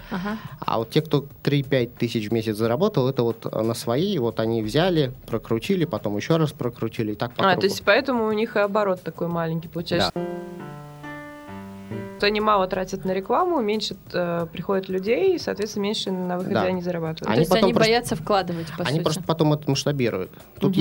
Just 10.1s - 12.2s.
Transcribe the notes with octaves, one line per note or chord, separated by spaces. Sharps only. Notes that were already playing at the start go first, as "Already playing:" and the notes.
F3 G3
D3
D4
G2
A2 G3